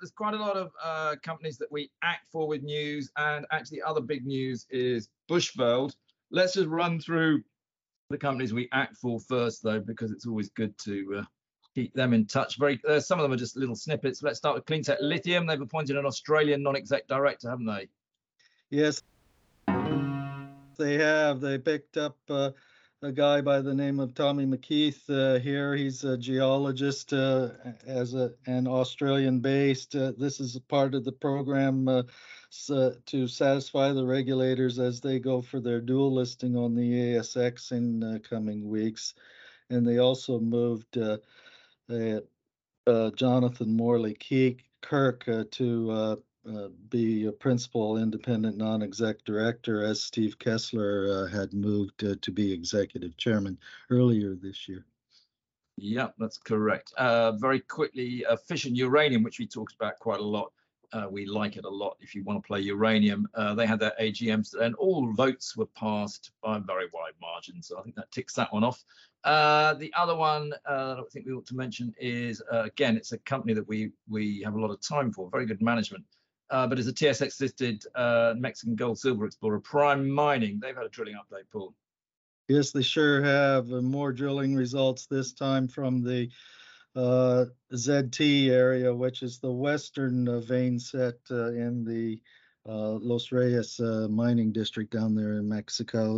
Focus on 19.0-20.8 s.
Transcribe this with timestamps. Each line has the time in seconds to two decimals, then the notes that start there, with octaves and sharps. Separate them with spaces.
19.68 F#2
19.74 B2
19.79 G#2
19.85 D#3
19.91 C#3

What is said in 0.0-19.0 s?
there's quite a lot of uh, companies that we act for with news, and actually, other big news is Bushveld. Let's just run through the companies we act for first, though, because it's always good to uh, keep them in touch. Very, uh, some of them are just little snippets. Let's start with Cleantech Lithium. They've appointed an Australian non-exec director, haven't they? Yes,